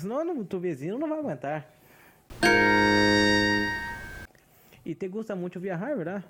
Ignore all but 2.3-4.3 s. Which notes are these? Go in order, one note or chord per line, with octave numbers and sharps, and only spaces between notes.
G#2 F4 A#4 A#5 G6 G#6 C#7